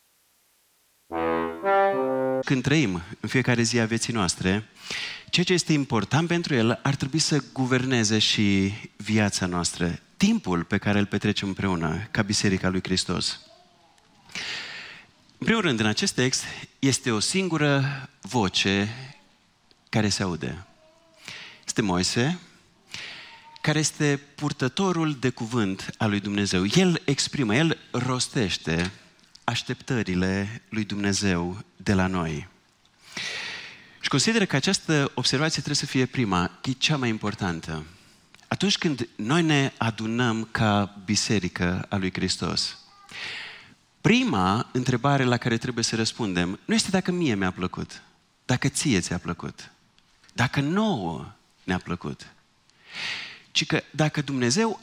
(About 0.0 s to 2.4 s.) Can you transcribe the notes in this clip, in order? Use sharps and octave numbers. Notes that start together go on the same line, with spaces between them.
E2
G3
C3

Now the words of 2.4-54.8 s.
când trăim în fiecare zi a vieții noastre, ceea ce este important pentru El ar trebui să guverneze și viața noastră. timpul pe care îl petrecem împreună ca Biserica lui Hristos. În primul rând, în acest text este o singură voce care se aude. Este Moise, care este purtătorul de cuvânt al lui Dumnezeu. El exprimă, el rostește așteptările lui Dumnezeu de la noi. Și consider că această observație trebuie să fie prima, că e cea mai importantă. Atunci când noi ne adunăm ca biserică a lui Hristos, prima întrebare la care trebuie să răspundem nu este dacă mie mi-a plăcut, dacă ție ți-a plăcut, dacă nouă ne-a plăcut, ci că dacă Dumnezeu